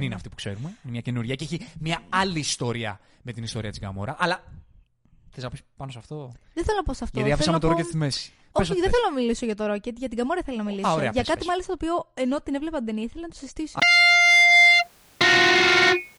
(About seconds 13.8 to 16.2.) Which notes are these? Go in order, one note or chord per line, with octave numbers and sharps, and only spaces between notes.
F5
F4 F#4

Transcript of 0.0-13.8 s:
είναι αυτή που ξέρουμε. Είναι μια καινούργια και έχει μια άλλη ιστορία με την ιστορία της Καμόρα. Αλλά. Θες να πεις πάνω σε αυτό; Δεν θέλω να πω σε αυτό. Γιατί άφησαμε Θέλω το να ρόκετ πω- στη μέση. Όχι, Πες ό,τι δεν θες. θέλω να μιλήσω για το Rocket, για την Καμόρα θέλω να μιλήσω. ωραία, για πες, κάτι πες. μάλιστα το οποίο ενώ την έβλεπα την ταινία ήθελα να το συστήσω.